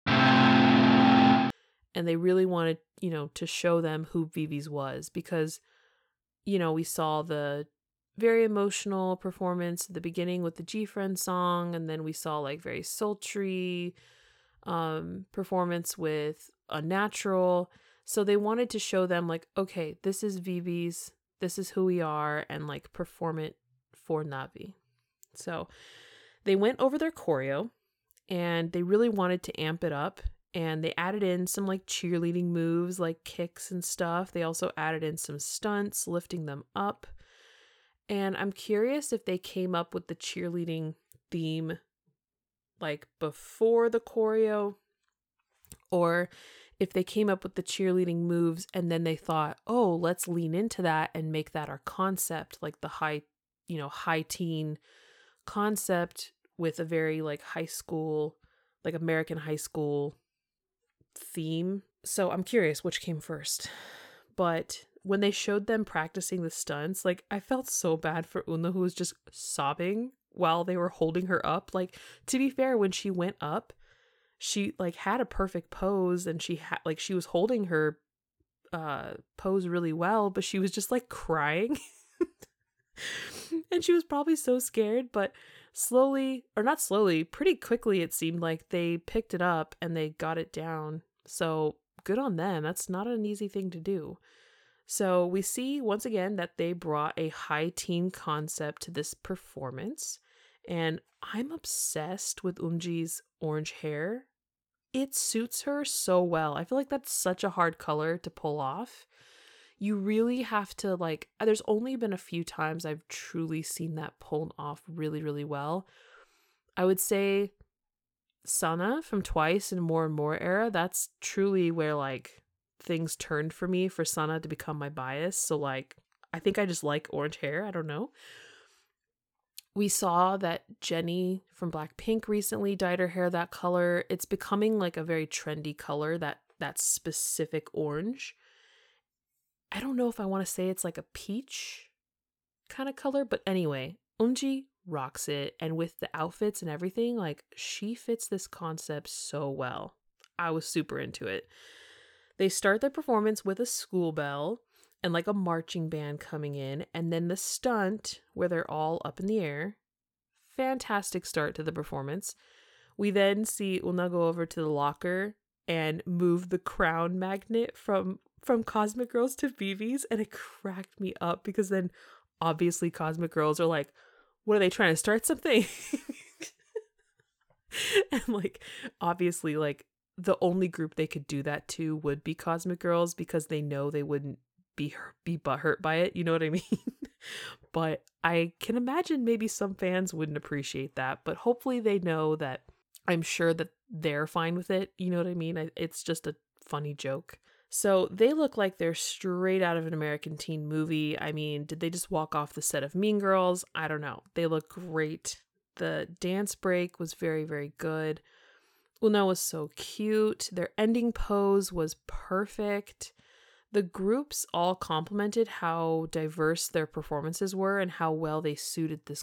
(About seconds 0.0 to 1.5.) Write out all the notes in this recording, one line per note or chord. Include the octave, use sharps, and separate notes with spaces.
A2 C3